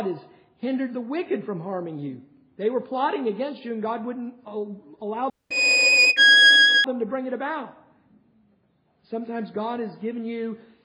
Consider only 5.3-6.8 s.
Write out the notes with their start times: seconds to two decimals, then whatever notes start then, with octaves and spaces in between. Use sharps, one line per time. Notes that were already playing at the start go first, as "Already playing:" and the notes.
5.54 D#7
6.19 G#6